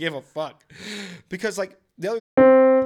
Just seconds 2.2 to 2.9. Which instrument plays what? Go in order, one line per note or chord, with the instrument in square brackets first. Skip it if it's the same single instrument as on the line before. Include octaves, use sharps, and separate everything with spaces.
[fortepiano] C4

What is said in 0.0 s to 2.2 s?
give a fuck. Because like the other